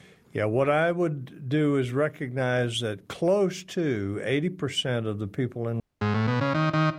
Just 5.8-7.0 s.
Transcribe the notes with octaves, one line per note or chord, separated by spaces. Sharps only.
G#2
A2
B2
C#3
D#3
D#3